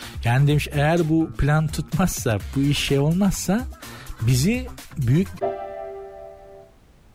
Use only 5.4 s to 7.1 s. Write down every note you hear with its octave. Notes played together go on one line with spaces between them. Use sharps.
G4 D5 E5 F5 G5